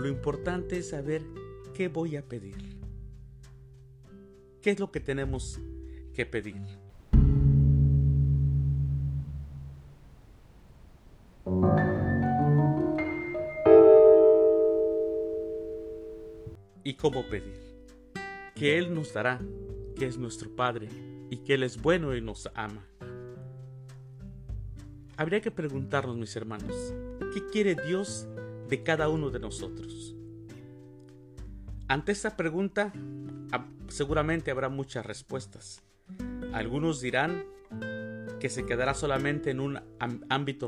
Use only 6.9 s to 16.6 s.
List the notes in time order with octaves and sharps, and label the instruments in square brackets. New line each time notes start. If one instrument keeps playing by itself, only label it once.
[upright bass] D2 C#3
[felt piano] F#2
G#1
A6
F#1
F#5
D3
D#4
F4
C7
D#5
[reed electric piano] E4 G4 A4 D#5